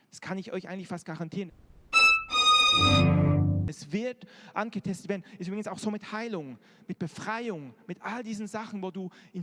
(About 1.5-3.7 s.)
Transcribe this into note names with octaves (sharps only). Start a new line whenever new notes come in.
E6
D#6
G1 F2 D3